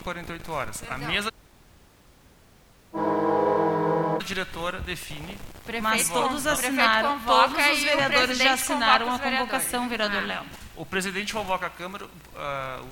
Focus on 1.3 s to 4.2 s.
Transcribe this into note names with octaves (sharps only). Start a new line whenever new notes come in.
G#2 D#3 E3 G#3 E4